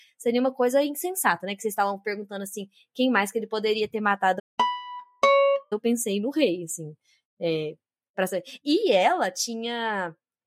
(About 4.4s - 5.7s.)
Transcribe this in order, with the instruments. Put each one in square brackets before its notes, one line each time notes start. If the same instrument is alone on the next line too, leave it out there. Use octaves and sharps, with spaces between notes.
[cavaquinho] B5
C#5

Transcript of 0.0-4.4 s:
seria uma coisa insensata, né? Que vocês estavam perguntando assim, quem mais que ele poderia ter matado?